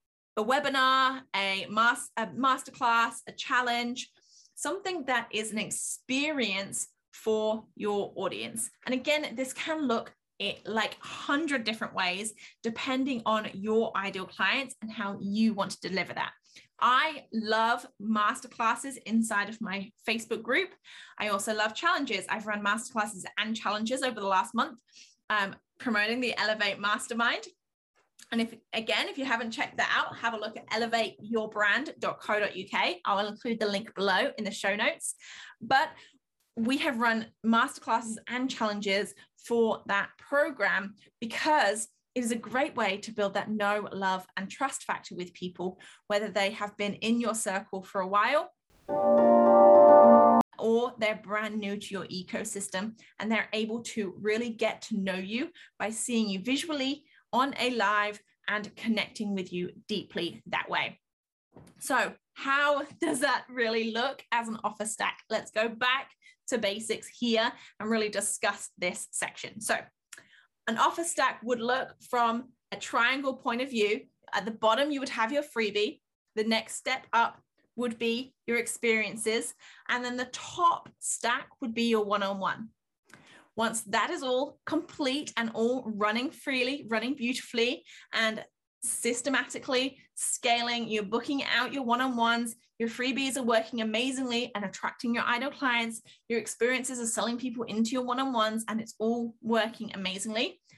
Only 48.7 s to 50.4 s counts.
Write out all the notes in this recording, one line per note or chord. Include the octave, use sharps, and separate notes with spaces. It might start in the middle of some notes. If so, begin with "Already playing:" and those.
A#2 F3 D4 G4
F4 A#4
D4 G4
C4 F4
C4 F4
A#3 D4
A#2 F3 A#3